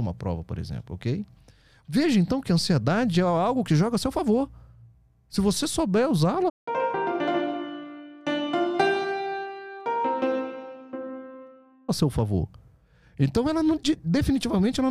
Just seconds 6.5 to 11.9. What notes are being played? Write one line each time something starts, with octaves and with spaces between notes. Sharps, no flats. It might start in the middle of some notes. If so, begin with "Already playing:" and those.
A#4
C5
A#4
G4
F4
D4
F4
D4
D4
F4
G4
A#4
C4
C4
C4